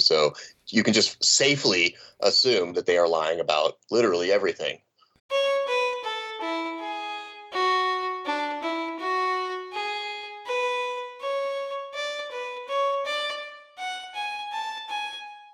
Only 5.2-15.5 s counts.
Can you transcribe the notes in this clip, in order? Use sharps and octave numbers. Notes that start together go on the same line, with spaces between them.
C#5
B4
A4
E4
G#4
F#4
D4
E4
F#4
G#4
B4
C#5
D5
B4
C#5
D5
F#5
G#5
A5
G#5